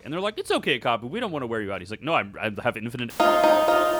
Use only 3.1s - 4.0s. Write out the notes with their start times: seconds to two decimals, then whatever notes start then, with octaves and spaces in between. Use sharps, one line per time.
3.20 D#4 F4
3.44 D#4
3.68 D#4 F4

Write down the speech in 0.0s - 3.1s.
And they're like, it's okay, Kabu. We don't want to wear you out. He's like, no, I'm, I have infinite